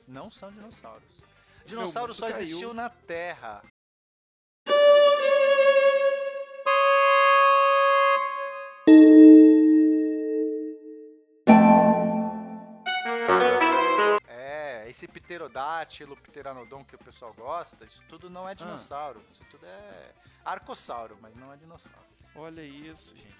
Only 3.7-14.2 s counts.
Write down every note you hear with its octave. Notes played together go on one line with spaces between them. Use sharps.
D5
C#5
C#5 C6 D#6
D#4 A4
F2 A3 G5 A5
F#5
A#3
F#2
B3
E4
C5
G#3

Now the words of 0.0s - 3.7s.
Não são dinossauros. Dinossauro mundo só caiu. existiu na Terra.